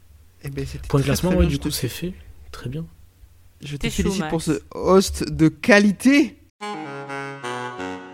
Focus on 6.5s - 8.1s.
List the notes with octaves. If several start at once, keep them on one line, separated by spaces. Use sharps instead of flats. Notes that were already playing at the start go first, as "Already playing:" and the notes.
G#3
D#3
C#3
C#3
B2
F#2